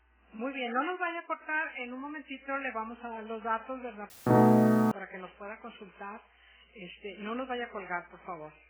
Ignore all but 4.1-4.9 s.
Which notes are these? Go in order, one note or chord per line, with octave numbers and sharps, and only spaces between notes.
B2 A3 D#4